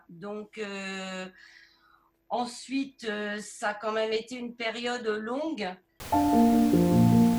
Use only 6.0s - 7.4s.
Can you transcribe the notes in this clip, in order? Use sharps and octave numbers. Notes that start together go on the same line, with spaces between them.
D4 F5 A5
A#3
D4
F3
A#2
A#3